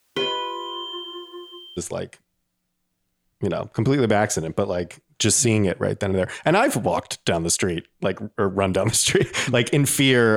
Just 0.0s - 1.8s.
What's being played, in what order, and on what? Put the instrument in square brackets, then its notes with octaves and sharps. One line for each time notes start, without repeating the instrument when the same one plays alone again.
[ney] F4 [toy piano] G4 D#5 [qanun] B4 [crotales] G7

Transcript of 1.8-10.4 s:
is like, you know, completely by accident, but like just seeing it right then and there. And I've walked down the street, like, or run down the street, like in fear